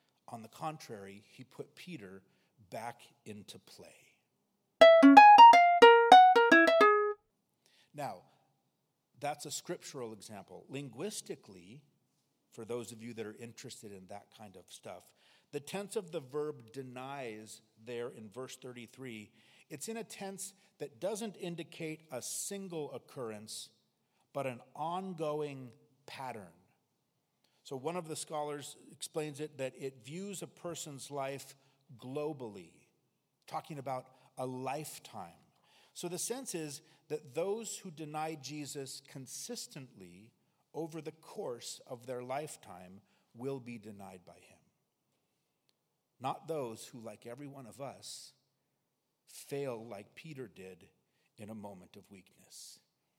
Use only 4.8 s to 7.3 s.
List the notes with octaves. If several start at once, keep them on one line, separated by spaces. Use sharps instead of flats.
E5
C#4
G#5
A#5
F5
A#4
F#5
A#4
E4
E5
G#4